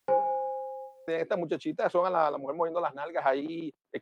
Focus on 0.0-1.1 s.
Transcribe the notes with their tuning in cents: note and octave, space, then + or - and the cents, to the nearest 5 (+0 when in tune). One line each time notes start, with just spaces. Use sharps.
C5 +5 G#5 -20